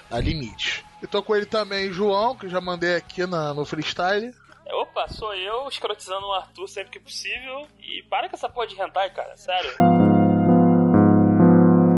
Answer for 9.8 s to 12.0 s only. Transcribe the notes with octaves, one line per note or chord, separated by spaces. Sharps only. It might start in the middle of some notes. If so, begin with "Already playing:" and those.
Already playing: G#2 F3 B3 F5
G#2
F3 B3
G#2
F3 B3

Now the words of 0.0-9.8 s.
A limite. E tô com ele também, João, que eu já mandei aqui na, no freestyle. Opa, sou eu, escrotizando o Arthur sempre que possível. E para com essa porra de hentai, cara, sério.